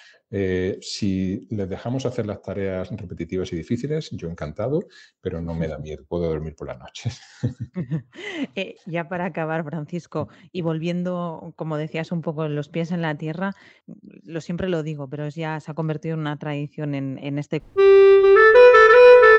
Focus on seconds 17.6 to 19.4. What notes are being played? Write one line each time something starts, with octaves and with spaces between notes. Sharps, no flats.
G4
G4
A4
B4
A4
A4
B4
A4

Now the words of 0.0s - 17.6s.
eh, si les dejamos hacer las tareas repetitivas y difíciles, yo encantado, pero no me da miedo, puedo dormir por las noches. eh, ya para acabar, Francisco, y volviendo, como decías, un poco los pies en la tierra, lo siempre lo digo, pero ya se ha convertido en una tradición en, en este